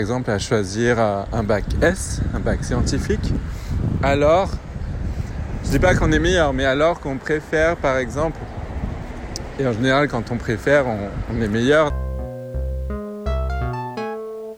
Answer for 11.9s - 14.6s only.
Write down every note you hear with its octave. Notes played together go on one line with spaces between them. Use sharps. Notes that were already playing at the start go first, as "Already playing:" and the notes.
Already playing: C2 C5
B2
C2
G#3
C2 E5
F5
B2
A5
A3 G#5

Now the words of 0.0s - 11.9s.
exemple, à choisir un bac S, un bac scientifique, alors, je dis pas qu'on est meilleur, mais alors qu'on préfère, par exemple, et en général, quand on préfère, on, est meilleur.